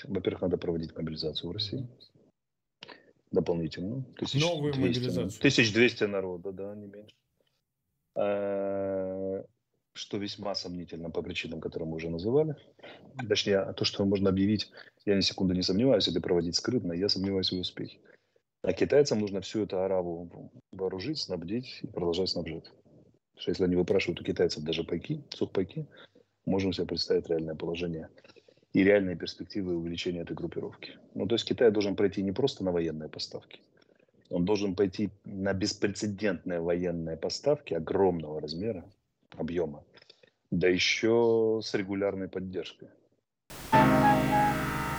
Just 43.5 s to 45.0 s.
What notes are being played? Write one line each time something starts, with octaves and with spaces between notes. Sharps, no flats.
C#2 C3 D#3 A5
G#5
G#5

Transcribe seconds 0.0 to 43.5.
Во-первых, надо проводить мобилизацию в России. Дополнительную. Новую мобилизацию. 1200 народа, да, не меньше. Что весьма сомнительно по причинам, которые мы уже называли. Точнее, то, что можно объявить, я ни секунды не сомневаюсь, это проводить скрытно, я сомневаюсь в успехе. А китайцам нужно всю эту араву вооружить, снабдить и продолжать снабжать. Потому что если они выпрашивают у китайцев даже пайки, сухпайки, можем себе представить реальное положение и реальные перспективы увеличения этой группировки. Ну, то есть Китай должен пройти не просто на военные поставки, он должен пойти на беспрецедентные военные поставки огромного размера, объема, да еще с регулярной поддержкой.